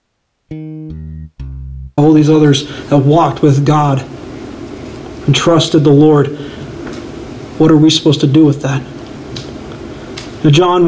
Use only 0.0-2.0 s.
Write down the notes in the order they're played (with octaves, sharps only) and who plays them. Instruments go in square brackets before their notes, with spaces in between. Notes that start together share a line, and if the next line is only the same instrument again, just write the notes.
[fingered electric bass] D#3
D#2
C2